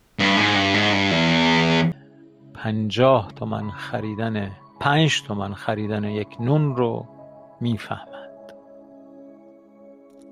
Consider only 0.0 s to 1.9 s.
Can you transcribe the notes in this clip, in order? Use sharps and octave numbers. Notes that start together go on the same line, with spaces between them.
G2
G#2
G2
G#2
G2
E2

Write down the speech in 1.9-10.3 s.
پنجاه تومن خریدن پنج تومن خریدن یک نون رو می‌فهمند.